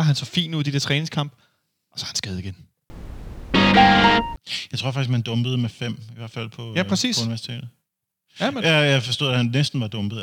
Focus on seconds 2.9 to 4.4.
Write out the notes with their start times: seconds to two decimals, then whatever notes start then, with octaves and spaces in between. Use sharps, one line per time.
3.55 G1 C#4 D#4
3.74 G#2 A#3 A#4 G5
4.04 A#5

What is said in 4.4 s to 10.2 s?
Jeg tror faktisk, man dumpede med fem, i hvert fald på, Ja, øh, præcis. på universitetet. Ja, men... Ja, jeg forstod, at han næsten var dumpet.